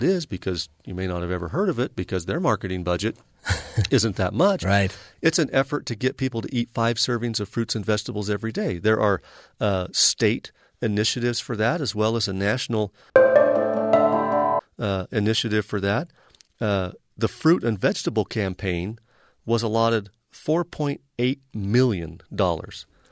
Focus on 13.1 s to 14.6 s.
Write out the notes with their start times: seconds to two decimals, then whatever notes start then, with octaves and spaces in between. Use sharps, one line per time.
13.16 A2 C5
13.36 A3 D4 D5
13.55 A2
13.73 A3 D4
13.93 D3 E5
14.12 A3 E4 G4
14.32 D3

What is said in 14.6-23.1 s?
uh, initiative for that. Uh, the fruit and vegetable campaign was allotted 4.8 million dollars.